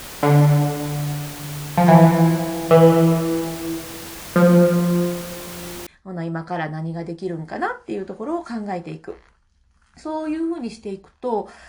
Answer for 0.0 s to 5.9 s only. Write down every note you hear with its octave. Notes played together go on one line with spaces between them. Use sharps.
D3
F3
E3
E3
F3